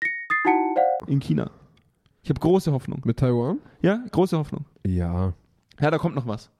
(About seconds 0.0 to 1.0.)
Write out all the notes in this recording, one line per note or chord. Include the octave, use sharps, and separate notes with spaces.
A#6 C#7
D#6 A6 C7
D#4 E4 F#4 F#5 A5 C#7
C5 D5 F5 F#5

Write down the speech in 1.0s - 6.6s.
in China. Ich habe große Hoffnung. Mit Taiwan? Ja, große Hoffnung. Ja. Ja, da kommt noch was.